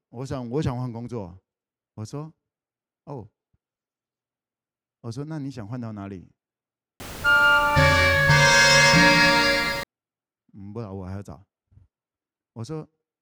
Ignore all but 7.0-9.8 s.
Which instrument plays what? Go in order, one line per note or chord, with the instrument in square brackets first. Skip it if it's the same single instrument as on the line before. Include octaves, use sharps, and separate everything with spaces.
[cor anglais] D4 [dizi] F6
[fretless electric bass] F2 D3 C4 [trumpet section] A#3 F#4 D5 [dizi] C#5
[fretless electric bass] D3 [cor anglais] A#3 [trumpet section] B4 C5
[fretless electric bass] E3 F3 D4 [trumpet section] G#3 A#4 F5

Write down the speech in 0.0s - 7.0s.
我想，我想换工作。我说，哦，我说，那你想换到哪里？